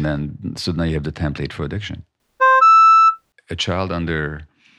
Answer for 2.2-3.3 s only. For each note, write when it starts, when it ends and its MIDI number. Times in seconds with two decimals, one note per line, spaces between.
2.41 2.59 72
2.61 3.08 88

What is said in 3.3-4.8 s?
A child under